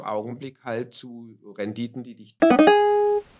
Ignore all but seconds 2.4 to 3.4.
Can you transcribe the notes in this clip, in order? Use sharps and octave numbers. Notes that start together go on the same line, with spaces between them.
E4
B3
D#4
G#4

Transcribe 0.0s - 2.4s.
Augenblick halt zu Renditen, die dicht